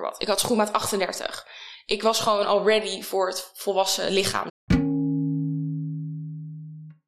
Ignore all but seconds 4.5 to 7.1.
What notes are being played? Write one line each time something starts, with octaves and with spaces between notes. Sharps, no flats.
D#3 C#4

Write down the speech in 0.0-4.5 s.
wat. Ik had schoenmaat 38. Ik was gewoon al ready voor het volwassen lichaam,